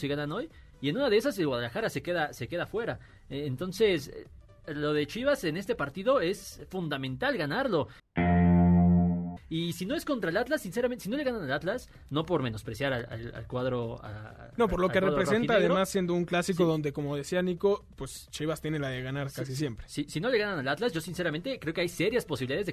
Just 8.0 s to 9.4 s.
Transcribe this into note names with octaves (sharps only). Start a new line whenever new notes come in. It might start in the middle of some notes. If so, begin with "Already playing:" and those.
F2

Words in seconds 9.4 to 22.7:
Y si no es contra el Atlas, sinceramente, si no le ganan al Atlas, no por menospreciar al, al- al cuadro. a- No, por lo que representa, rojinegro, además siendo un clásico Sí. donde, como decía Nico, pues Chivas tiene la de ganar casi siempre. Si, si no le ganan al Atlas, yo sinceramente creo que hay serias posibilidades de